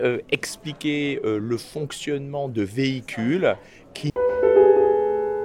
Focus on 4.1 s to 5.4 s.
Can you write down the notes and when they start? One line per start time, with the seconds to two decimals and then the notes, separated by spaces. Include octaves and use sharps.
4.16 B4
4.29 B4
4.43 A4
4.56 G#4
4.76 G#4